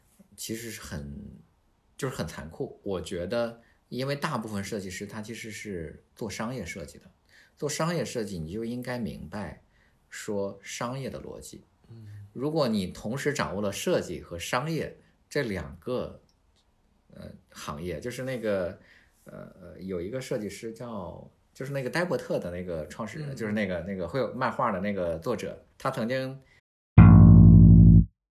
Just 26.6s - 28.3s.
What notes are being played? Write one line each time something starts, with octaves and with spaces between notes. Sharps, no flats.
A1 G2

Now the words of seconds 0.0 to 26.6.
其实是很就是很残酷。我觉得，因为大部分设计师他其实是做商业设计的，做商业设计你就应该明白说商业的逻辑。嗯如果你同时掌握了设计和商业这两个呃行业，就是那个呃呃有一个设计师叫就是那个戴伯特的那个创始人，就是那个那个会有漫画的那个作者，他曾经